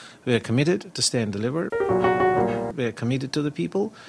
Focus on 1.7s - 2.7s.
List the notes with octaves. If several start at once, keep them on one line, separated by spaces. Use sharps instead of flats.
A#4
G4
B1 A#2 F#3 F#4
F#4
F#4
B1 A#2 G3 A#3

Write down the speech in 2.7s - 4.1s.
We are committed to the people,